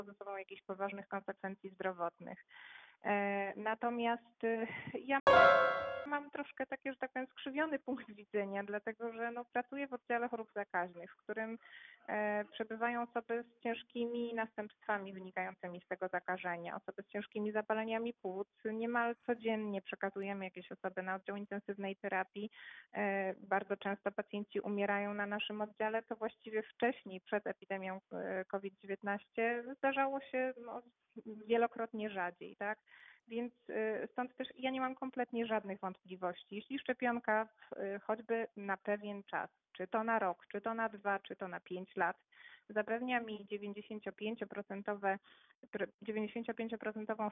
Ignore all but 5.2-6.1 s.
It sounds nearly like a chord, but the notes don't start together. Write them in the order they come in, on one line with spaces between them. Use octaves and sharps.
C#5 C5 F5 E5